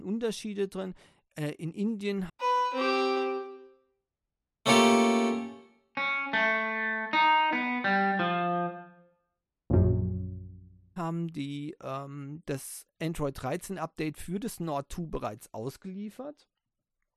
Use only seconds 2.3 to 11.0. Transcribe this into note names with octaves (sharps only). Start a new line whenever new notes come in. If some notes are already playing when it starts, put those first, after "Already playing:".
B4
C4 G4
A3 A#3 C#4 F4 G4 A4
C#4
A3
D#4
B3
G3
F3
A#1 F#2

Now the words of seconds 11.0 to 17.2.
haben die ähm, das Android 13 Update für das Nord 2 bereits ausgeliefert.